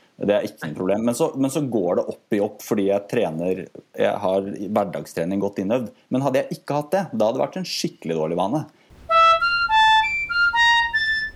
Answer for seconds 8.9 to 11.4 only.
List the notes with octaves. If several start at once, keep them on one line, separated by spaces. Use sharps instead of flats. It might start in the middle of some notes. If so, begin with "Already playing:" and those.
E5
F6
A5
D7
F6
A#5
A6